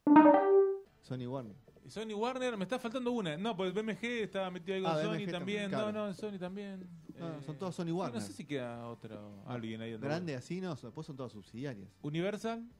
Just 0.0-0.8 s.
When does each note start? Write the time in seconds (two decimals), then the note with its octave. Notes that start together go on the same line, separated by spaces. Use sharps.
0.07 D4
0.16 D#4
0.25 D4
0.34 G4